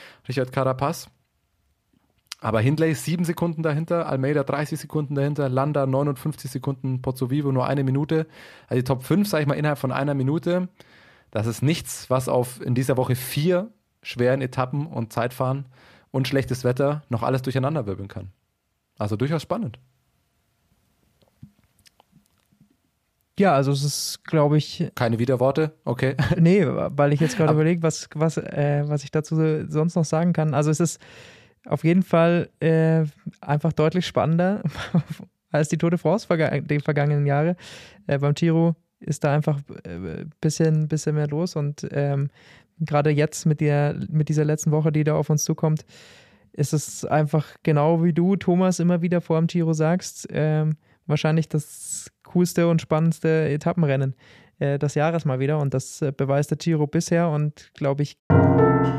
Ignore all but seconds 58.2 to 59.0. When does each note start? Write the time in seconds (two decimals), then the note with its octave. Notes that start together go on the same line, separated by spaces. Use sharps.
58.30 C#2 C3 F3 A#4
58.58 A4